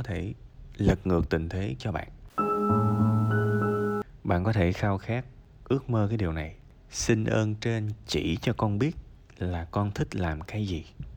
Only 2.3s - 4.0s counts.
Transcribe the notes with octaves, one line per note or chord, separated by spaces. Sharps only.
G#3 E6
A2
A2
G#3 F#6
G#3 E6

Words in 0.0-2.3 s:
thể lật ngược tình thế cho bạn.